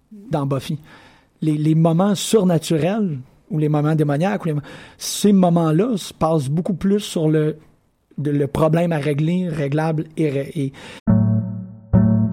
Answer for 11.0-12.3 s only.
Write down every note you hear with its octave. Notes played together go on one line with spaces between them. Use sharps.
A2 F#3 A3
A2 F#3 A3